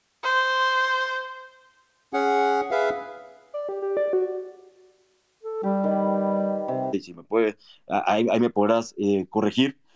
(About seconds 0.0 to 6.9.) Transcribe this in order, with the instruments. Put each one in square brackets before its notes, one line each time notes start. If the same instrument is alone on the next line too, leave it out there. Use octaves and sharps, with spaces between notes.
[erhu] C5
[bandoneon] C#4 G#4 F#5
G#4 B4 E5 F5
[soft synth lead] D5
G4
G4
D5
F#4
[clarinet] A4
[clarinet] G3 [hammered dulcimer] G4
[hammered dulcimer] D#3 B4
C3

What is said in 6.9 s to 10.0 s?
y si me puede, ahí, me podrás eh, corregir,